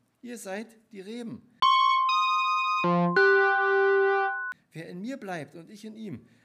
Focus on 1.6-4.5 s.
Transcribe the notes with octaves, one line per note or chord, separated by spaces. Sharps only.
C6 C#6
D#6
F3
G4 F#6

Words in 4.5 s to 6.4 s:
Wer in mir bleibt und ich in ihm,